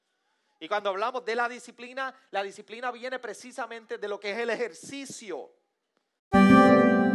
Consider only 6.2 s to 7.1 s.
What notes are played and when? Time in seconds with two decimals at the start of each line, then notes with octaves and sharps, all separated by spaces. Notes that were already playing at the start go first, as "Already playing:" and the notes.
6.33 G3 B3 G4 D5 G5
6.50 A3 C4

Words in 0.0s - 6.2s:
Y cuando hablamos de la disciplina, la disciplina viene precisamente de lo que es el ejercicio.